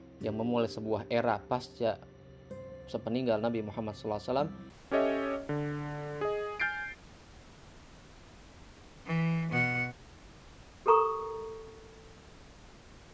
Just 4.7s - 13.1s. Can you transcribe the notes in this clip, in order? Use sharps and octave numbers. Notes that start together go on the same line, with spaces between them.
C#4 G4 A4 C#5 D#5 E5
D3
G#4 D#5
G#5 F6 G6 A6 C7 D7
E3
B2 F#5
G4 A4 A#4 A#5 C#6 D#6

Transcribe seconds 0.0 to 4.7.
yang memulai sebuah era pasca sepeninggal Nabi Muhammad SAW